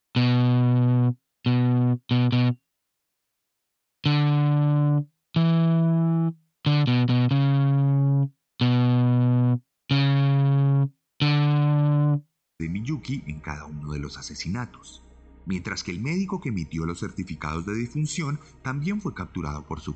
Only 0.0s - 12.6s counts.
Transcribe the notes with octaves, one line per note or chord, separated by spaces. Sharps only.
B2
B2
B2
B2
D3
E3
D3
B2
B2
C#3
B2
C#3
D3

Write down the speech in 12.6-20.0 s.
de Miyuki en cada uno de los asesinatos, mientras que el médico que emitió los certificados de difunción también fue capturado por sus